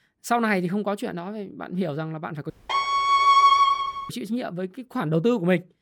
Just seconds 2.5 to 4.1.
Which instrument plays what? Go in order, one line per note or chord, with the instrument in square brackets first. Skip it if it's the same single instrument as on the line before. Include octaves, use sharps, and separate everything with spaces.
[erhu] C#6